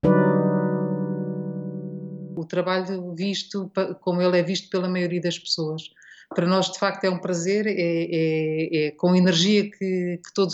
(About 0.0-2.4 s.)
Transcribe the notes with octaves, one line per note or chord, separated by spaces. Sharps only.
D3 F#3 G3 D#4 B4 D5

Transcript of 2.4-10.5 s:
O trabalho visto como ele é visto pela maioria das pessoas. Para nós, de facto, é um prazer, é, é, é com energia que, que todos